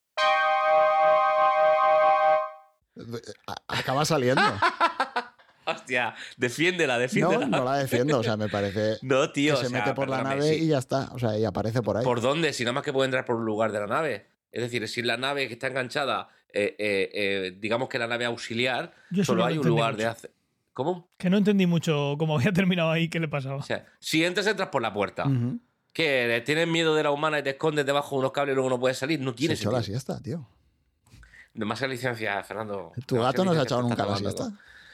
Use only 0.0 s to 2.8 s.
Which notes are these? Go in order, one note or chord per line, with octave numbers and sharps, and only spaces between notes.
D#5 G5 C6 C#6 D#6